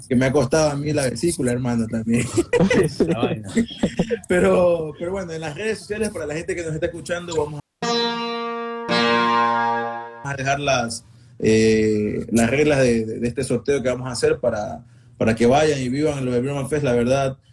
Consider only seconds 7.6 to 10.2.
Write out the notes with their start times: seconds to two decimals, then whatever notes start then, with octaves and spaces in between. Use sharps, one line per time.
7.82 A#3
8.89 A#2 A#3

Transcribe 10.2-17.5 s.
a dejar las, eh, las reglas de, de, este sorteo que vamos a hacer para, para que vayan y vivan en lo de Birman Fest, la verdad.